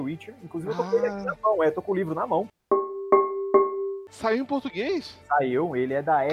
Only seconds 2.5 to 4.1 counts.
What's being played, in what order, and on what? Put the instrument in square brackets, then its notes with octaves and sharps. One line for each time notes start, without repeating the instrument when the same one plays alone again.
[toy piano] G4
G4
G4